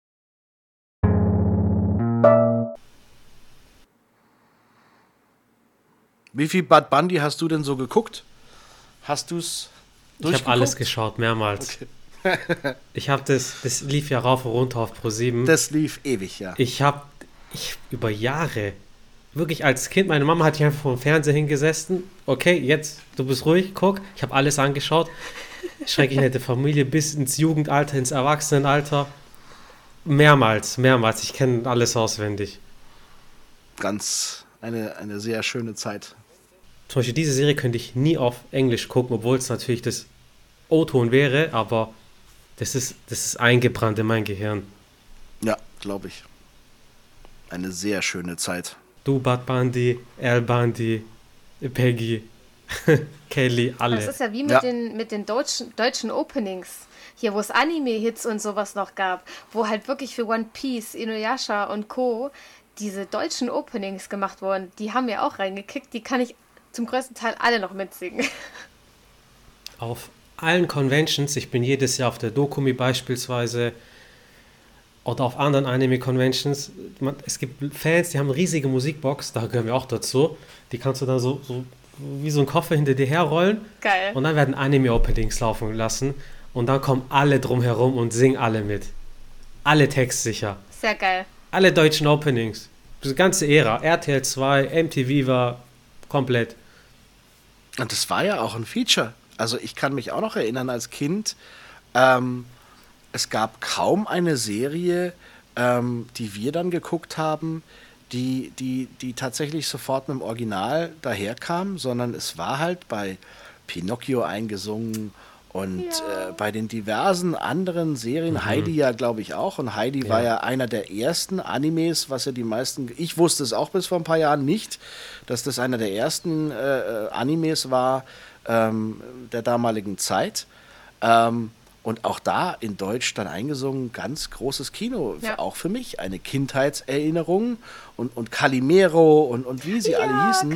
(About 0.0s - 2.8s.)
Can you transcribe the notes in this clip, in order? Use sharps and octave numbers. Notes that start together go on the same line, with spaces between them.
F2 G#2 G#3
A#2
D5 E5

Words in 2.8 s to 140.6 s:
Wie viel Bad Bundy hast du denn so geguckt? Hast du es Ich habe alles geschaut, mehrmals. Okay. Ich habe das, das lief ja rauf und runter auf Pro 7. Das lief ewig, ja. Ich habe ich, über Jahre, wirklich als Kind, meine Mama hat sich einfach vor dem Fernseher hingesessen. Okay, jetzt, du bist ruhig, guck. Ich habe alles angeschaut. Schrecklich nette Familie bis ins Jugendalter, ins Erwachsenenalter. Mehrmals, mehrmals. Ich kenne alles auswendig. Ganz eine, eine sehr schöne Zeit zum Beispiel diese Serie könnte ich nie auf Englisch gucken, obwohl es natürlich das O-Ton wäre, aber das ist, das ist eingebrannt in mein Gehirn. Ja, glaube ich. Eine sehr schöne Zeit. Du, Bad Bundy, Al Bundy, Peggy, Kelly, alle. Das ist ja wie mit ja. den, mit den deutschen, deutschen Openings. Hier, wo es Anime-Hits und sowas noch gab, wo halt wirklich für One Piece, Inuyasha und Co. diese deutschen Openings gemacht wurden, die haben mir auch reingekickt. Die kann ich zum größten Teil alle noch mitsingen. Auf allen Conventions, ich bin jedes Jahr auf der Dokumi beispielsweise oder auf anderen Anime-Conventions, es gibt Fans, die haben eine riesige Musikbox, da gehören wir auch dazu. Die kannst du dann so, so wie so ein Koffer hinter dir herrollen. Geil. Und dann werden Anime-Openings laufen lassen. Und dann kommen alle drumherum und singen alle mit. Alle textsicher. Sehr geil. Alle deutschen Openings. Die ganze Ära. RTL 2, MTV war komplett. Und das war ja auch ein Feature. Also ich kann mich auch noch erinnern als Kind, ähm, es gab kaum eine Serie, ähm, die wir dann geguckt haben, die, die, die tatsächlich sofort mit dem Original daherkam, sondern es war halt bei Pinocchio eingesungen und ja. äh, bei den diversen anderen Serien, mhm. Heidi ja, glaube ich, auch. Und Heidi ja. war ja einer der ersten Animes, was ja die meisten. Ich wusste es auch bis vor ein paar Jahren nicht, dass das einer der ersten äh, äh Animes war ähm, der damaligen Zeit. Ähm, Und auch da in Deutsch dann eingesungen, ganz großes Kino. Ja. Auch für mich eine Kindheitserinnerung. Und, und Calimero und, und wie sie alle hießen.